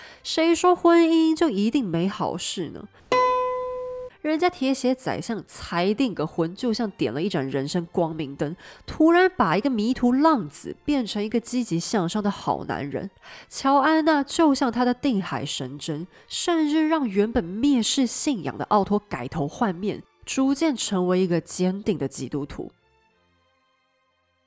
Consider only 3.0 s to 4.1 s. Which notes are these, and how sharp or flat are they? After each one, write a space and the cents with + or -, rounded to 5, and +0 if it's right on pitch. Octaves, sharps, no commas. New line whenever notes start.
B4 +35